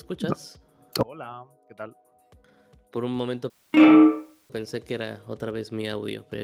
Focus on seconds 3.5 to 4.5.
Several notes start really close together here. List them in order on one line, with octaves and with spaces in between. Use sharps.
D#4 C5 D5 A4